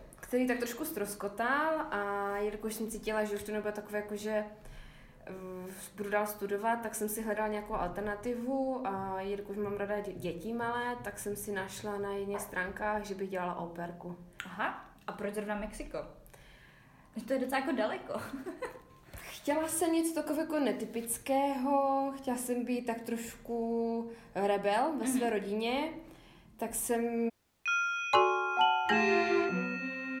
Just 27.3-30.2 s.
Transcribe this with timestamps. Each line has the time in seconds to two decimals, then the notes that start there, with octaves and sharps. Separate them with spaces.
27.66 F6 D#7
28.13 F#4 A4 D5 G#5 C6 C#6
28.57 F#5 A5 F#7
28.89 A3 F4 G4 G#4 G#5 A#6 E7
29.51 F#3 B3
29.81 C4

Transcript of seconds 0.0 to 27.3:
který tak trošku stroskotal a jelikož jsem cítila, že už to nebylo takové jako, že budu dál studovat, tak jsem si hledala nějakou alternativu a jelikož mám ráda děti malé, tak jsem si našla na jedné stránkách, že bych dělala operku. Aha, a proč zrovna Mexiko? To je docela jako daleko. Chtěla jsem něco takového jako netypického, chtěla jsem být tak trošku rebel ve své mm-hmm. rodině, tak jsem